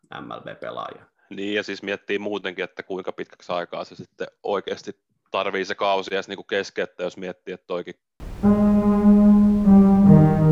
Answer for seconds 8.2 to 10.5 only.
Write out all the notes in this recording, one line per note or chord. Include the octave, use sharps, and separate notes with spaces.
G#3
G3
D#3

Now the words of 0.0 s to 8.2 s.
MLB-pelaajia. Niin, ja siis miettii muutenkin, että kuinka pitkäksi aikaa se sitten oikeasti tarvii se kausi edes niin keskeyttää, jos miettii, että toikin